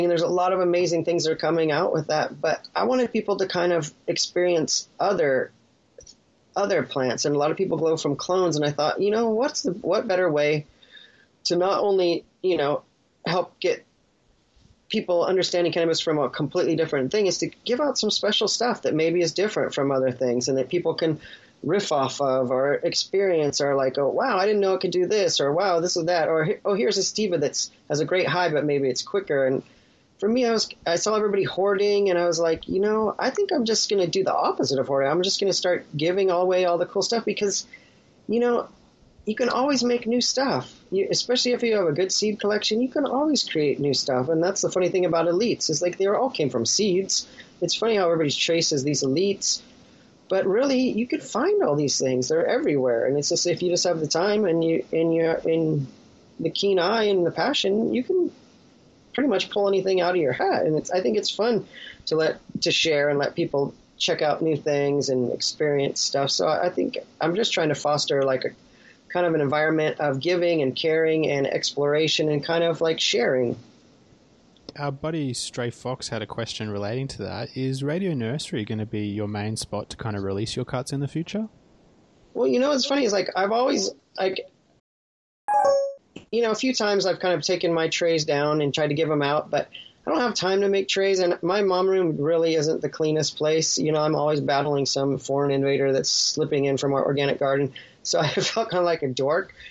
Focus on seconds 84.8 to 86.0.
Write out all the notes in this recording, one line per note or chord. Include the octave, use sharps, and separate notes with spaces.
G#5
D5
G5
C#5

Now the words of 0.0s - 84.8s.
And there's a lot of amazing things that are coming out with that. But I wanted people to kind of experience other other plants, and a lot of people grow from clones. And I thought, you know, what's the what better way to not only you know help get people understanding cannabis from a completely different thing is to give out some special stuff that maybe is different from other things and that people can riff off of or experience or like, oh, wow, I didn't know it could do this or wow, this or that or oh, here's a sativa that has a great high, but maybe it's quicker. And for me, I was I saw everybody hoarding and I was like, you know, I think I'm just going to do the opposite of hoarding. I'm just going to start giving away all the cool stuff because, you know, you can always make new stuff. You, especially if you have a good seed collection, you can always create new stuff. And that's the funny thing about elites is like they all came from seeds. It's funny how everybody traces these elites, but really you could find all these things. They're everywhere, and it's just if you just have the time and you and you in the keen eye and the passion, you can pretty much pull anything out of your hat. And it's I think it's fun to let to share and let people check out new things and experience stuff. So I think I'm just trying to foster like a kind of an environment of giving and caring and exploration and kind of like sharing. Our buddy Stray Fox had a question relating to that. Is Radio Nursery going to be your main spot to kind of release your cuts in the future? Well, you know, what's funny is like I've always like,